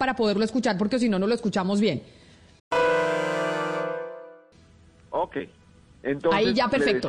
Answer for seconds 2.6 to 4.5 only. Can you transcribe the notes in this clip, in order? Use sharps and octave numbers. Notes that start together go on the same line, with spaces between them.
D#3 F3 B4 C5 D5 E5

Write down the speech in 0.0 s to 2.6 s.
para poderlo escuchar porque si no, no lo escuchamos bien.